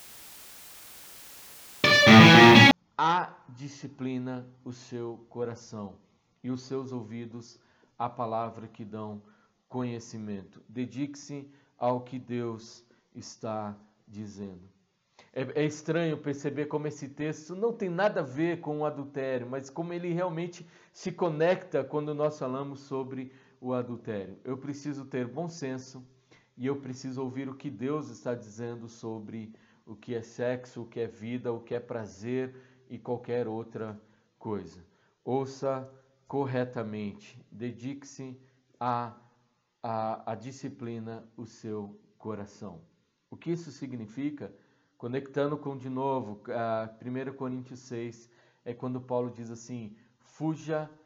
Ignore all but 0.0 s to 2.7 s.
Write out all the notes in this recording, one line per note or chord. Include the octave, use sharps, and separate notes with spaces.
D5
A2
E3
A#2
C#4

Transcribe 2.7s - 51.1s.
à disciplina o seu coração e os seus ouvidos à palavra que dão conhecimento. Dedique-se ao que Deus está dizendo. É, é, estranho perceber como esse texto não tem nada a ver com o adultério, mas como ele realmente se conecta quando nós falamos sobre o adultério. Eu preciso ter bom senso e eu preciso ouvir o que Deus está dizendo sobre o que é sexo, o que é vida, o que é prazer e qualquer outra coisa. Ouça corretamente, dedique-se à, à, à disciplina o seu coração. O que isso significa? Conectando com, de novo, a 1 Coríntios 6, é quando Paulo diz assim: fuja